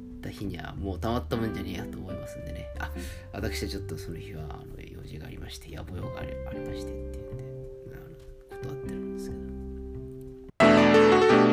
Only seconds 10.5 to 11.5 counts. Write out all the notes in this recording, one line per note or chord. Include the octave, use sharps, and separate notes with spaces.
E2 B2 A3 D4 E5
D5
A4
F#4
A4
B2 A3 D4 G4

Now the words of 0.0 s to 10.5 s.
た日にはもうたまったもんじゃねえやと思いますんでね。あ私はちょっとその日はあの用事がありまして野望がありましてっていうんで断ってるんですけど。